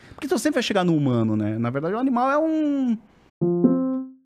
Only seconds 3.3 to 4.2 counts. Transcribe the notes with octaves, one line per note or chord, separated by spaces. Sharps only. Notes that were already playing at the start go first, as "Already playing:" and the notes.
F3
C4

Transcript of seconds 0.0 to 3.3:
Porque você sempre vai chegar no humano, né? Na verdade, o animal é um,